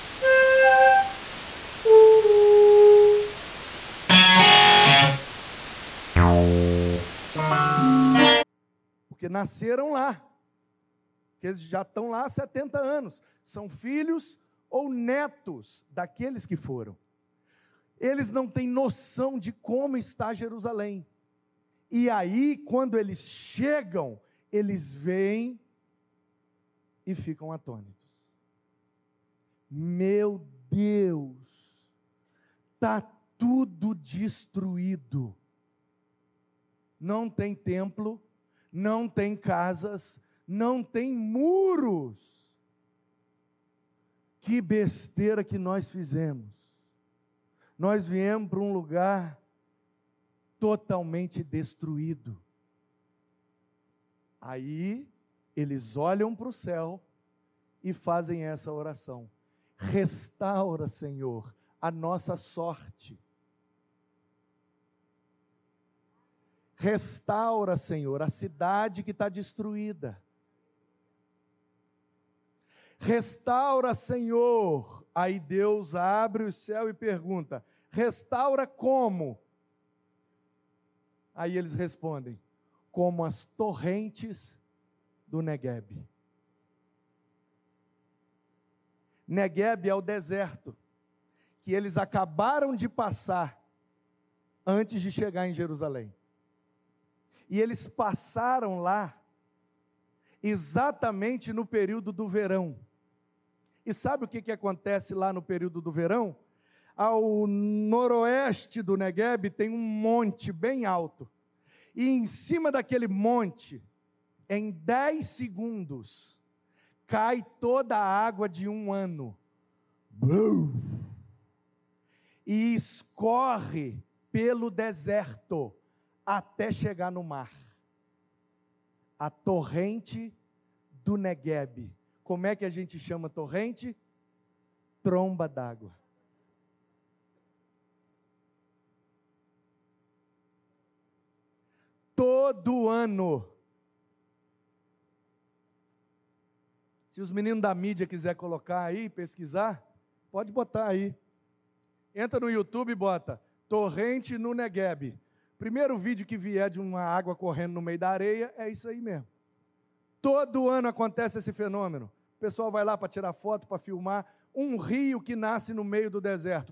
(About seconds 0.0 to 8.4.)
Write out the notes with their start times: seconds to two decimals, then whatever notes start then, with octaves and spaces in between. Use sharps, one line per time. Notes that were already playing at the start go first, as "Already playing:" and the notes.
0.22 C5
0.64 G5
1.86 A4
2.22 G#4
4.11 F#3
4.40 F#4 G#4
4.86 C#3
6.16 F2
7.35 D#3 D#4
7.51 D3 E3 F#4
7.79 C4
8.14 A#3 D4